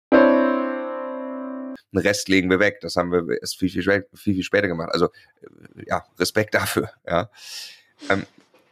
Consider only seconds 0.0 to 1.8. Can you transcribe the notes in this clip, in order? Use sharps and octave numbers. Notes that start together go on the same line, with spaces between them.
C4 D4 E4 C5 C#5